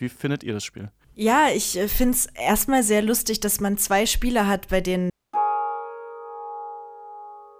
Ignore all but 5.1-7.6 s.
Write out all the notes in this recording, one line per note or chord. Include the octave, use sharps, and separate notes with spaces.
G#4 A#4 C#5